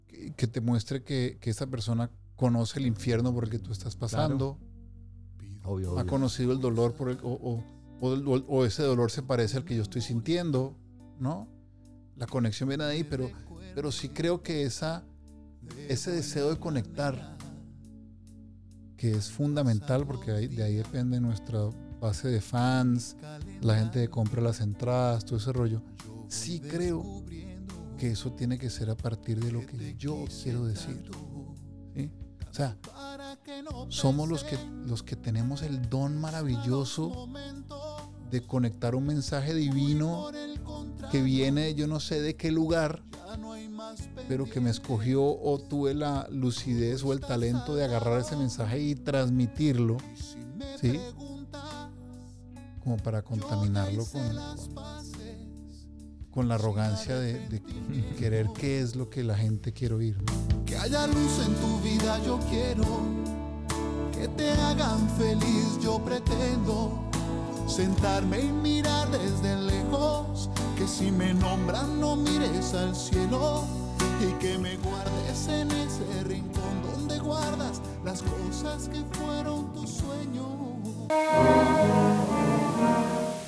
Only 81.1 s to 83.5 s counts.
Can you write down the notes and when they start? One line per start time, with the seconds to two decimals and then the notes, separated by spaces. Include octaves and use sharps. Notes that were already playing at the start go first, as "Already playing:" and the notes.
Already playing: D#4
81.31 E2 C3 E3
81.78 G#2 D#3 G#3 B3
82.25 D#2 C#3 E3 A3 D4
82.73 E2 B2 G3 A#3 D#4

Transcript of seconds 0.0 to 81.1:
que, te muestre que, que, esa persona conoce el infierno por el que tú estás pasando. ha conocido el dolor por el, o, o, ese dolor se parece al que yo estoy sintiendo, ¿no? La conexión viene de ahí, pero, pero sí creo que esa, ese deseo de conectar, que es fundamental porque de ahí depende nuestra base de fans, la gente que compra las entradas, todo ese rollo. Sí creo que eso tiene que ser a partir de lo que yo quiero decir. O sea, somos los que, los que tenemos el don maravilloso de conectar un mensaje divino que viene yo no sé de qué lugar, pero que me escogió o tuve la lucidez o el talento de agarrar ese mensaje y transmitirlo. ¿Sí? como para contaminarlo con, con la arrogancia de, querer qué es lo que la gente quiere oír. Que haya luz en tu vida yo quiero, que te hagan feliz yo pretendo, sentarme y mirar desde lejos, que si me nombran no mires al cielo y que me guardes en ese rincón donde guardas las cosas que fueron tus sueños.